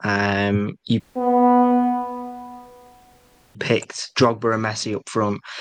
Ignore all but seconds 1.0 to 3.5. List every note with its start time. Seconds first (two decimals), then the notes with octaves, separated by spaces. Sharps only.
1.17 B3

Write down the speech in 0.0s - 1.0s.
um, you